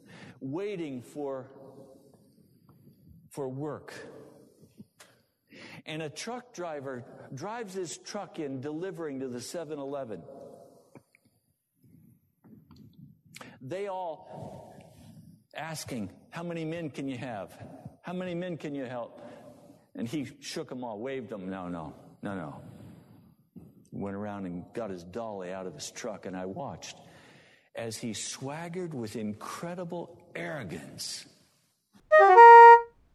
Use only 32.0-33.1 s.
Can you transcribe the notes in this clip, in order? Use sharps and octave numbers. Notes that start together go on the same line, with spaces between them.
D#5
G4
F#4
A#4